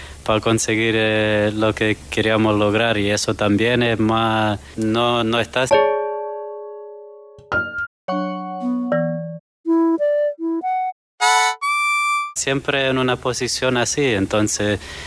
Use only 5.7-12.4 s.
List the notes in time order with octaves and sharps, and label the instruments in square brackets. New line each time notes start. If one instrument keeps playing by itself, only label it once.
[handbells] G#4 D5 A5 [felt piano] C#5
[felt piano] F6
[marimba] F#3 D4 [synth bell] C#5 F#5 C#6
[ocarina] B3
[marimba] E3 E6 A#6 [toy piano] D5
[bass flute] E4
D5
E4
F#5
[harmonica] A4 F#5 B5
D6